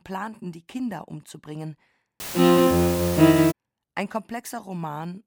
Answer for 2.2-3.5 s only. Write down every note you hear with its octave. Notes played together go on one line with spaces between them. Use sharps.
F3 C4 F4
F2
D#3 E4